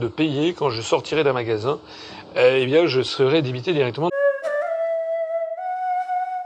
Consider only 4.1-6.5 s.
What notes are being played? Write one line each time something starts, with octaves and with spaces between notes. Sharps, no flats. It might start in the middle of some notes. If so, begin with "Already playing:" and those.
Already playing: C#5
E5
D5
F5
E5
F#5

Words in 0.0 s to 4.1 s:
de payer quand je sortirai d'un magasin. Eh bien je serai débité directement